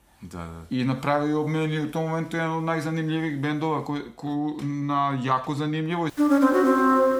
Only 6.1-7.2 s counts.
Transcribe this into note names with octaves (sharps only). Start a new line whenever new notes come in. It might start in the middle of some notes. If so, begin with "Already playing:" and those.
D4
C#4
C4
F#4
C4